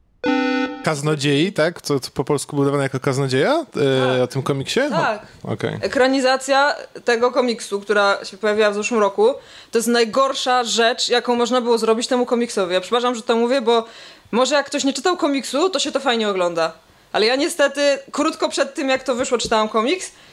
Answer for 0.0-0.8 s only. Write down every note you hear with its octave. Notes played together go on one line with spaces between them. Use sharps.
C4 D4 B4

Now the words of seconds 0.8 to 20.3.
kaznodziei, tak? Co, co po polsku budowane jako kaznodzieja? E, Tak. O tym komiksie? Tak. Okej. Ekranizacja tego komiksu, która się pojawiła w zeszłym roku, to jest najgorsza rzecz, jaką można było zrobić temu komiksowi. Ja przepraszam, że to mówię, bo może jak ktoś nie czytał komiksu, to się to fajnie ogląda. Ale ja niestety krótko przed tym, jak to wyszło, czytałam komiks